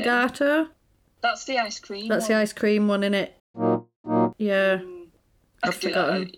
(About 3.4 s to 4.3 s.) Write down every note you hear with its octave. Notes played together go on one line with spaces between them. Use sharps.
A#2 F#3 A#3 D#4
A#2 F#3 A#3 D#4